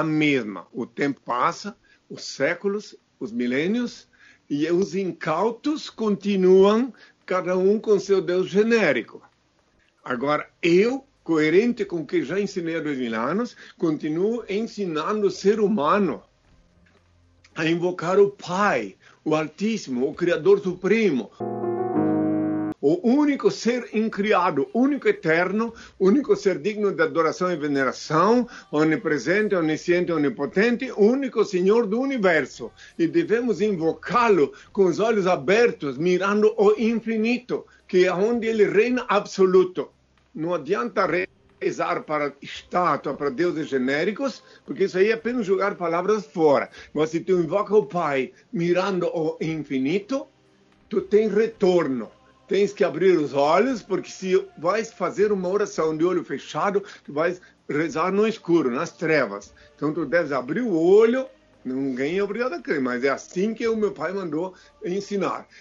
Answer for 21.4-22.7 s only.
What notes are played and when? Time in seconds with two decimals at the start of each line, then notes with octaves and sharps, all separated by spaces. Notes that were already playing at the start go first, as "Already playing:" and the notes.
Already playing: A#2 G#3 B3 F4 F#4 G#4
21.63 F4
21.78 F#4
21.92 G#2 D#3 A#3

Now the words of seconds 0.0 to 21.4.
mesma. O tempo passa, os séculos, os milênios, e os incautos continuam, cada um com seu Deus genérico. Agora, eu, coerente com o que já ensinei há dois mil anos, continuo ensinando o ser humano a invocar o Pai, o Altíssimo, o Criador Supremo,